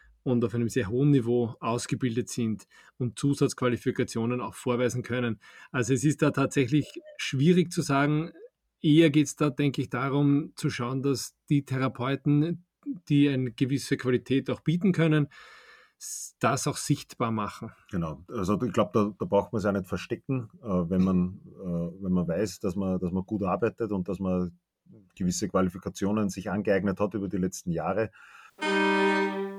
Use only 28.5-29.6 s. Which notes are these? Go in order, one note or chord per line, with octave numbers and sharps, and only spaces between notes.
G3 D#4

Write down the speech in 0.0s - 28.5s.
und auf einem sehr hohen Niveau ausgebildet sind und Zusatzqualifikationen auch vorweisen können. Also es ist da tatsächlich schwierig zu sagen. Eher geht es da, denke ich, darum zu schauen, dass die Therapeuten, die eine gewisse Qualität auch bieten können, das auch sichtbar machen. Genau, also ich glaube, da, da, braucht man es ja nicht verstecken, äh, wenn, man, äh, wenn man weiß, dass man, dass man gut arbeitet und dass man gewisse Qualifikationen sich angeeignet hat über die letzten Jahre,